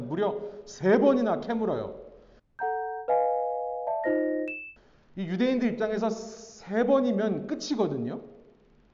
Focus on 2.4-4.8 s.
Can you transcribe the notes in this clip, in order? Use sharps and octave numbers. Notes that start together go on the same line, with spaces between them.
A4 F#5 A#5 G6
B4 D#5 F5 G#5
D5 E5 A5
D#4 F4 C5 D#5 A#6
E7